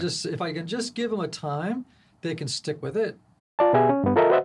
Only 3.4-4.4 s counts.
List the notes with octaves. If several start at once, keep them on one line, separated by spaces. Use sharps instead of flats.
F4 D5 A5
B2 B3 G4 G#4 E5 G#5
C#4
G2 B3
F4 A4 A#4 D#5 E5
F#4 B4 C5 D#5 E5 F#5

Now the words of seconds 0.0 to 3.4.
I just, if I can just give them a time, they can stick with it